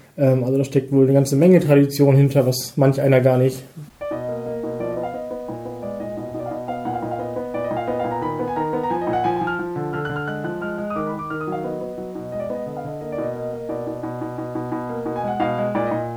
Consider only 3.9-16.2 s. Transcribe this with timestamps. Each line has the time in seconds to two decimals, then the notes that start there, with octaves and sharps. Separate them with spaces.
4.01 D5
4.11 B2 D#5
4.28 A#3
4.46 A#3
4.63 B2
4.80 F3 D5
4.91 D#5
4.97 B3
5.03 F5
5.14 B3 D#5
5.31 B3
5.48 A#2
5.65 B3
5.82 G#3 D5
6.00 A#2 D#5
6.17 B2 D#5
6.29 D#5
6.34 B2
6.39 D5
6.46 F5
6.51 B2 D#5
6.68 B3 F5
6.85 A#2 F#5
6.93 F5
7.02 A#2 D#5
7.11 F5
7.19 B3 D#5
7.36 B3
7.54 A#2 D5
7.64 D#5
7.71 A#2
7.77 F5
7.87 B3 D#5
7.99 A#2 F5
8.11 A#5
8.21 D#3 B5
8.39 B3
8.48 G#5
8.56 D#3 A#5
8.73 B3
8.83 A#5
8.90 F3 G#5
9.01 D#5
9.07 A#2
9.13 F#5
9.24 F3 G#5
9.36 F3 G#5
9.47 F6
9.59 F3
9.76 D3
9.93 D3 F6
10.05 D3 F#6
10.16 F6
10.27 G#3 F#6
10.44 F3 F#6
10.61 G#3 F6
10.78 G#3
10.90 D#6
10.96 D#3 D6
11.07 B5
11.13 D#3
11.19 D6
11.30 D#3 F6
11.41 D#6
11.47 F#3 F5
11.64 B3 D#5
11.81 B3
11.98 F#3
12.15 B2
12.32 G#3 D#5
12.40 D5
12.44 D#5
12.50 B3
12.55 D#5
12.66 D3 D#5
12.77 F5
12.84 D3 D#5
13.01 A#3 D#5
13.12 D5
13.18 B2
13.24 D#5
13.35 A#3
13.53 A#3
13.69 B2 D5
13.87 B2
14.03 B2
14.21 B2
14.38 B2
14.55 B2
14.72 B2
14.90 A#3
15.06 B2
15.16 G#5
15.24 G#3 F#5
15.40 B2 F5
15.58 G#3
15.75 A#2 D5
15.87 A#2 D#5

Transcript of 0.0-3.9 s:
Ähm, also da steckt wohl eine ganze Menge Tradition hinter, was manch einer gar nicht